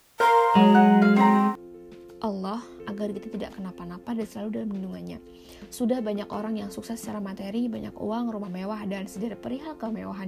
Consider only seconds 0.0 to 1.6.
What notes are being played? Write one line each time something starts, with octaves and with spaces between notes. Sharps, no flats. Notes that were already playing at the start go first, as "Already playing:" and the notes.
A#4 C5 F5 A#5 C6
F#3 G#3
F#5
F5
C4 G5 A#5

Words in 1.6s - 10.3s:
Allah agar kita tidak kenapa-napa dan selalu dalam lindungannya. Sudah banyak orang yang sukses secara materi, banyak uang, rumah mewah, dan sederet perihal kemewahan